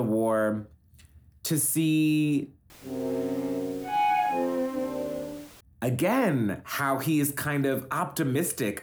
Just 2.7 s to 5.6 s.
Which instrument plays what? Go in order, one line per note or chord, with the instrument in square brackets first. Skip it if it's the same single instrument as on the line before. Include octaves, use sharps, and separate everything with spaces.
[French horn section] F#2 C3
[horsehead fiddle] F#5 G#5
[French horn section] F2 [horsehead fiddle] C4
[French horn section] D#2 D4